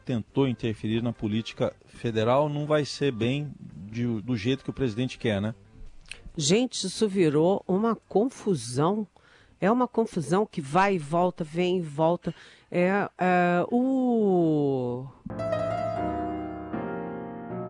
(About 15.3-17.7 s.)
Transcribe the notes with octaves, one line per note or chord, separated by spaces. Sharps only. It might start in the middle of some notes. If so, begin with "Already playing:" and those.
Already playing: A#1 A2 F3
E5
D#5
E5
F5
E5
D#2 D#3 F#3 B3 D#4 F5
C3 F3 A#3 C#4 F4
B2 F#3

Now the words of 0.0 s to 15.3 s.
tentou interferir na política federal. Não vai ser bem de, do jeito que o presidente quer, né? Gente, isso virou uma confusão é uma confusão que vai e volta, vem e volta. É, é, o